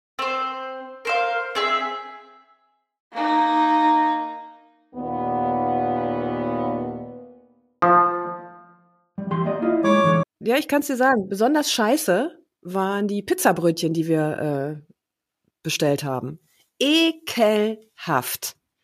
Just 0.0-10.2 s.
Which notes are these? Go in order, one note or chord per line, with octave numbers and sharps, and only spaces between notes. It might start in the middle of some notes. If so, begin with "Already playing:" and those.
C4 C5
A#4 C5 F5
C4 G#4 E5
A#3 D#4
D#2 A#2 B3
F3
G3
E3 G4 C6
A#3 D5 D#5
E4 F4 D#5
G#3 C#5 B5 D6
D3 E3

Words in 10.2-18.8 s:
Ja, ich kann es dir sagen. Besonders scheiße waren die Pizzabrötchen, die wir äh, bestellt haben. Ekelhaft.